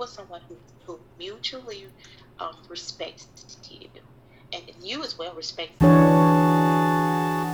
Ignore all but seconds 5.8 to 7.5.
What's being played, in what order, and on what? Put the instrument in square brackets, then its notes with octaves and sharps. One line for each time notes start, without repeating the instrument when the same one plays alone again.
[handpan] E3 D4 C#5 [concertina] F#4 G#4 A5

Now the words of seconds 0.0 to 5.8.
with someone who, who mutually um, respects you and you as well respect